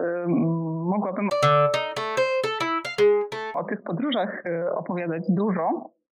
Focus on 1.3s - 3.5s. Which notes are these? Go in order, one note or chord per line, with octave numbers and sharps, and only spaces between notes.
D5
D3
D#4
A3
C5
A4
E4
F5
G#3
A3